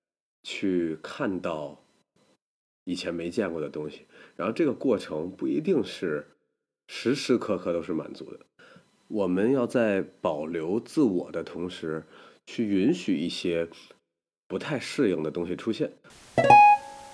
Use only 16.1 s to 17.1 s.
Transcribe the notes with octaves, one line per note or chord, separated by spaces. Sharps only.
E5
C#5
G#5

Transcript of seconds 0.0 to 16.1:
去看到以前没见过的东西。然后这个过程不一定是时时刻刻都是满足的。我们要在保留自我的同时，去允许一些不太适应的东西出现，